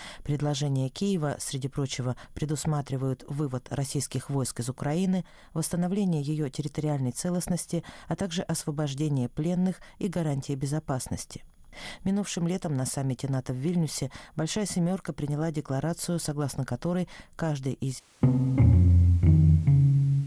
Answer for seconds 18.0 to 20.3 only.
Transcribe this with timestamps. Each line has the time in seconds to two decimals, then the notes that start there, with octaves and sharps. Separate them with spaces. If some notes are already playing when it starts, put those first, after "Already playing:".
18.23 C3 B3
18.58 E2 A#2 C#4
18.73 F2
19.23 F2 D#3
19.67 C#3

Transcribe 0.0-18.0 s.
Предложения Киева, среди прочего, предусматривают вывод российских войск из Украины, восстановление ее территориальной целостности, а также освобождение пленных и гарантии безопасности– Минувшим летом на саммите НАТО в Вильнюсе «Большая семерка» приняла декларацию, согласно которой каждый из